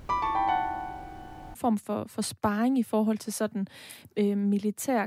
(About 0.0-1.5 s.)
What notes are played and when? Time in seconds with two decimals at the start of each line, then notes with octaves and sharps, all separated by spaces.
0.09 B5 D6
0.22 A5 C#6
0.35 G5 B5
0.48 F#5 A5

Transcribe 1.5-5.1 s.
form for, for sparring i forhold til sådan øh, militære